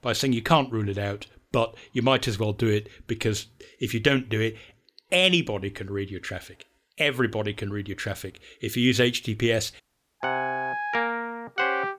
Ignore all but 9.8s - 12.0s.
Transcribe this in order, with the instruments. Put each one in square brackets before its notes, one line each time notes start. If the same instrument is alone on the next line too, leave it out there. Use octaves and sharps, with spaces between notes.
[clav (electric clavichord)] C3 F#5 [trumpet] G#5
[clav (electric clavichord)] A#3 A#4
[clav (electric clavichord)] C#4 C5 F#5 [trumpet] G4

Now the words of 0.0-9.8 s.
by saying you can't rule it out, but you might as well do it because if you don't do it, anybody can read your traffic. Everybody can read your traffic. If you use HTTPS,